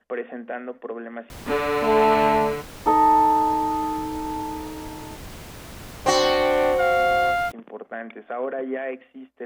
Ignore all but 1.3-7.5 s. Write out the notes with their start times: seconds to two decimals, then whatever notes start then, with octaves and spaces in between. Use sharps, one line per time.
1.46 D3
1.83 A3
2.86 D#4 A4 D#5
6.06 C4 D4 F#4
6.79 F5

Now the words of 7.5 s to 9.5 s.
importantes. Ahora ya existe